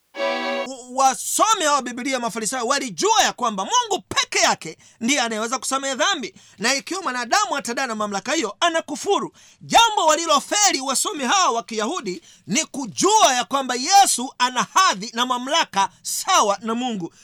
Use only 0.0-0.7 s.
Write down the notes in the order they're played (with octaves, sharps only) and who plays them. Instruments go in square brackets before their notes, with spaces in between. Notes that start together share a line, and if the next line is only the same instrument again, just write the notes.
[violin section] B3 E4 G4 C#5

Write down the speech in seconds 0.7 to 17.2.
wasome wasomi hawa bibilia mafarisayo walijua ya kwamba mungu peke yake ndiye anayeweza kusamehe dhambi na ikiwa mwanadamu atadaa na mamlaka hiyo anakufuru jambo waliloferi wasomi hawa wa kiyahudi ni kujua ya kwamba yesu ana hadhi na mamlaka sawa na mungu.